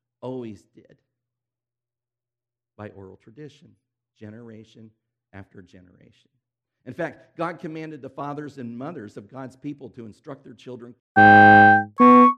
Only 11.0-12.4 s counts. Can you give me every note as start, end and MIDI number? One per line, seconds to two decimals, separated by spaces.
11.17 11.83 44
11.17 11.77 79
12.00 12.24 59
12.00 12.28 85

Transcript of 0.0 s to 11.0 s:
Always did. By oral tradition, generation after generation. In fact, God commanded the fathers and mothers of God's people to instruct their children